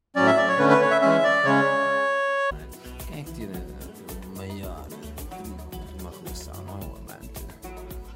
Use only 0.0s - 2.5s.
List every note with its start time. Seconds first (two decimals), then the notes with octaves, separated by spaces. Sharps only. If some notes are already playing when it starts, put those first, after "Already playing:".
0.16 A2 F#3 C#4 D5
0.27 E5
0.37 D5
0.48 C#5
0.59 D3 A3 C#4 B4
0.70 B4
0.81 C#5
0.91 E5
1.02 E3 G#3 C#4 E5
1.24 D5
1.45 C#3 G#3 C#4 C#5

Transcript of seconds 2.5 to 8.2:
é? Que tira o maior de uma relação? Não é o amante.